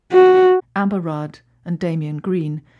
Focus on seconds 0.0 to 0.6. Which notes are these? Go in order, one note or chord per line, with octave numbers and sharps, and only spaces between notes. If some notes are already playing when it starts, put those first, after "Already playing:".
F#4